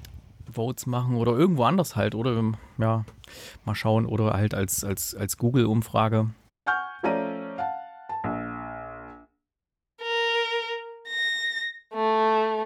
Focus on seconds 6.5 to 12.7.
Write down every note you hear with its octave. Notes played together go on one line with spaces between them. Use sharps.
F#5 G#5 C#6 F6 G6
F3 A3 C#4 D5 A#5 D#7
F5 F#5 A5
A5
A#1
A#4
A#6
A3